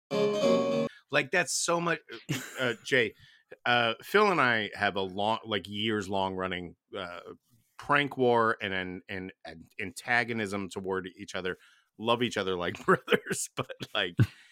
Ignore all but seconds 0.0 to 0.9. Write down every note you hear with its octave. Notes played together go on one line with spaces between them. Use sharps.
C#3 F3 G#3
D#4
C3 F#3 A#3 C#4
D#3